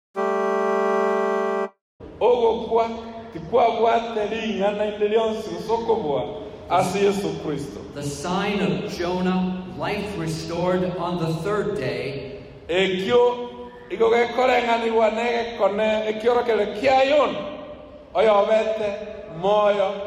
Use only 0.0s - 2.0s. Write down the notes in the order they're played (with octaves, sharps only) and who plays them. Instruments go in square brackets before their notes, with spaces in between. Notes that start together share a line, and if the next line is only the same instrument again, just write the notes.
[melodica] G3 A3 G4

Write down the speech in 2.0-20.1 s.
Ogo ogokwa tikwabwate ring'ana inde lionsi gosokobwa ase yesu kristo The sign of Jonah, life restored on the third day, ekio igo gekoreng'anirwa negekone ekiorokere kia yona oyobete moyo